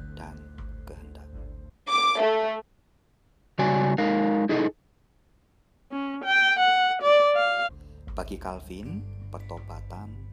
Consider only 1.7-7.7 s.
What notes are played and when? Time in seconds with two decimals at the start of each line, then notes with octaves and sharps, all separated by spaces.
1.90 D6
2.22 A3
3.59 C#3 G3 F#4 C#5 D5 G#5
3.98 G#3 D#4 A#4 F5
4.49 D#4 E4 G#4 A4 D#5
5.92 C#4
6.24 G5
6.59 F#5
7.02 D5
7.36 F5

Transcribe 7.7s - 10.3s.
Bagi Calvin, pertobatan